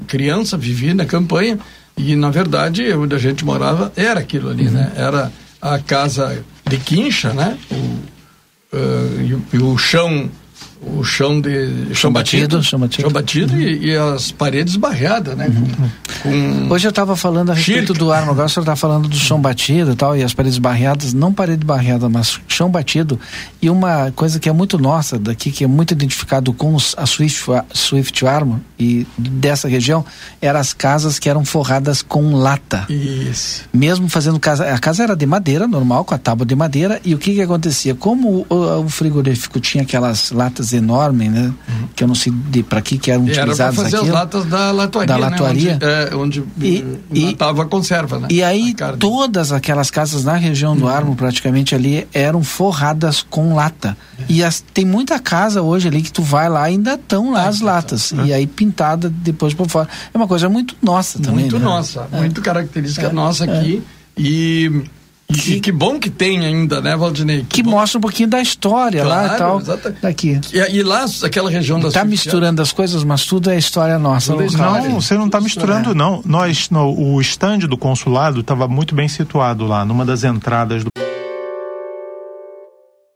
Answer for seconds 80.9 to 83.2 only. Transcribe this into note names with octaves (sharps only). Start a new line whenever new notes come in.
F#4 G4 A4 A#4 C5 D5